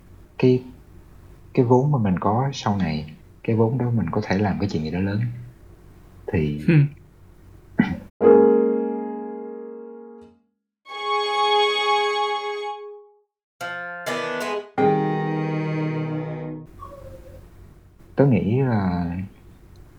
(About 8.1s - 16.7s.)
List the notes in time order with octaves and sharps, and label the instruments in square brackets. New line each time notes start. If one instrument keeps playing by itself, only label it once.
[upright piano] G#3 A#3 C#4 G#4
[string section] G#4 C#6
[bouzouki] F3
D#3 E3 B3 D4
G#3 A3 B3 G#4
[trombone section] B1 [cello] D#3 [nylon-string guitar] G3 G#4 G5 [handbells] C4 C7